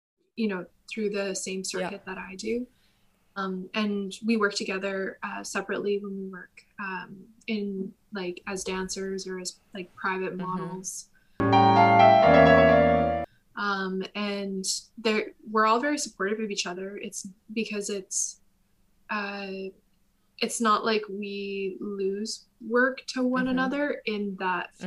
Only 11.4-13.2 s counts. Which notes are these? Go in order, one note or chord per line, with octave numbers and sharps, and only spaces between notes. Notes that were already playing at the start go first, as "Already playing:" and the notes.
Already playing: A2 G3 C#4
G5 A#5
F5 A5
E5 G5
E2 E3 A#3 C#4 D5 F5
C#5 E5
C#5 E5
C#5 E5
D5 F5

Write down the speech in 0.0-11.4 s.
you know, through the same circuit yeah. that I do. Um, and we work together uh, separately when we work um, in like as dancers or as like private mm-hmm. models